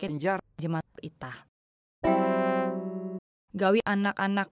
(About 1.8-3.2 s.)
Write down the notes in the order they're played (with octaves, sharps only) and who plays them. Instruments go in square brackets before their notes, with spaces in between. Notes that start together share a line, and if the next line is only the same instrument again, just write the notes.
[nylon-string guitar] F#3 G3 E4 [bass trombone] C4 [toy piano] E5 G5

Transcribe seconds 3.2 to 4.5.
Gawi anak-anak